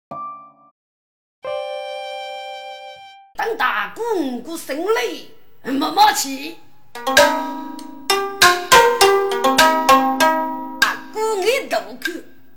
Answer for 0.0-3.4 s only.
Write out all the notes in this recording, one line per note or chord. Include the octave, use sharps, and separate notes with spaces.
D6
C5 D5 G5